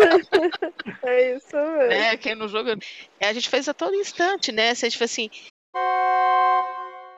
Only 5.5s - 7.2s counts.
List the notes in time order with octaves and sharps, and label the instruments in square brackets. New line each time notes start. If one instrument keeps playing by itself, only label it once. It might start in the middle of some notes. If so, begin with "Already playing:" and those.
[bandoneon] F#4 C5 F#5 C6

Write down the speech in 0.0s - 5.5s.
é isso mesmo. Né? Quem não joga. É, a gente faz a todo instante, né? Se a gente assim,